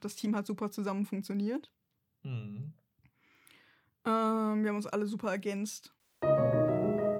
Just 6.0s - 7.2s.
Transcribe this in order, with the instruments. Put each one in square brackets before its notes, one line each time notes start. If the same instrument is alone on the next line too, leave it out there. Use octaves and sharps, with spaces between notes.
[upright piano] C#2 D#5
B2 C#5
D#3 D#5
F#3 E5
G#3 E5
D#5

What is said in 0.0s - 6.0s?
Das Team hat super zusammen funktioniert. Mhm. Ähm, wir haben uns alle super ergänzt.